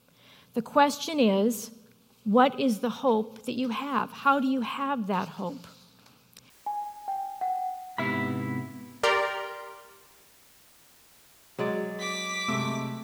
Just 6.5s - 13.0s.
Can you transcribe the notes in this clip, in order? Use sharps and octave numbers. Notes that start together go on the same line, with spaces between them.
G#5
G5
F#5
G#2 C3 B3 E4 E5 B5
G4 A#4 D5 G5 A#5 C6
F#3 G#3 D5
D6 B6
C3 G#3 A3 E5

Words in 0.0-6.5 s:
The question is what is the hope that you have? How do you have that hope?